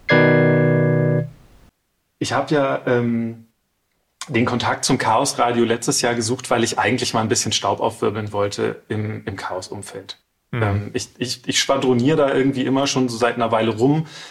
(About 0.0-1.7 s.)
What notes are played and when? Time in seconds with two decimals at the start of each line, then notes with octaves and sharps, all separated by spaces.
0.09 B2 D#3 B4 D5 G#6 C7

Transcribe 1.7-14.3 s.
ich habe ja ähm, den Kontakt zum Chaosradio letztes Jahr gesucht, weil ich eigentlich mal ein bisschen Staub aufwirbeln wollte im, im Chaos-Umfeld. Mhm. Ähm, ich, ich, ich schwadroniere da irgendwie immer schon so seit einer Weile rum